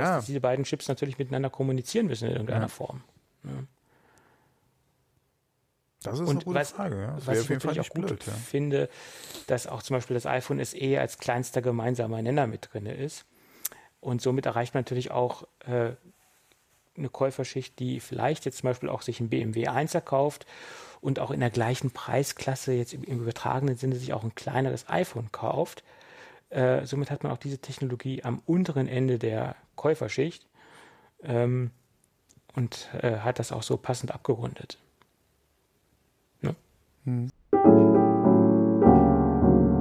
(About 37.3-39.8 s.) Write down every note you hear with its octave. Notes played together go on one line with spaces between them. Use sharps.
G4
A2 F#3 A3 C#4 E4 G#4
G4
A2 F#3 A3 C#4 E4
D2 C#3 F#3 A#3 G4
D2 C#3 F#3 A#3